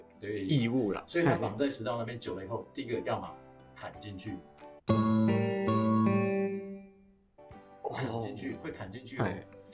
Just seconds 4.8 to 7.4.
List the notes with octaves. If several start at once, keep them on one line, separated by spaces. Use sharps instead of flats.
A2 C#5
G3 A#4
A2 C#5
G3